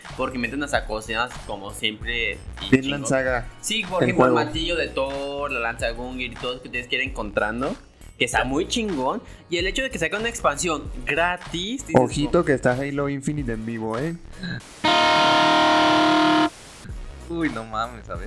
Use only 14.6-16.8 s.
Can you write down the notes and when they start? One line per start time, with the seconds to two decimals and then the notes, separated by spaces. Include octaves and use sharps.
14.85 D#4 F4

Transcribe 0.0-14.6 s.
Porque meten unas cosas como siempre. chingón. Saga. Sí, por El ejemplo, el juego. martillo de Thor, la lanza de Gungir y todo eso que tienes que ir encontrando. Que está muy chingón. Y el hecho de que saque una expansión gratis. dices, Ojito que está Halo Infinite en vivo, ¿eh?